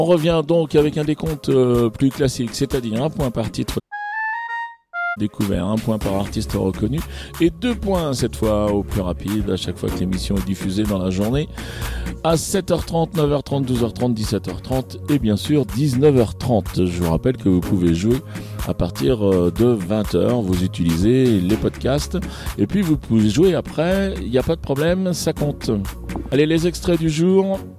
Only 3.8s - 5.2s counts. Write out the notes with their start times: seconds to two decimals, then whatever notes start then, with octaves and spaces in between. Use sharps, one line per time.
3.93 G#5
4.13 A5
4.33 A#5
4.49 A#5
4.94 F5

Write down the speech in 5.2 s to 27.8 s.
découvert, un point par artiste reconnu et deux points cette fois au plus rapide à chaque fois que l'émission est diffusée dans la journée à 7h30, 9h30, 12h30, 17h30 et bien sûr 19h30. Je vous rappelle que vous pouvez jouer à partir euh, de 20h, vous utilisez les podcasts et puis vous pouvez jouer après, il n'y a pas de problème, ça compte. Allez, les extraits du jour,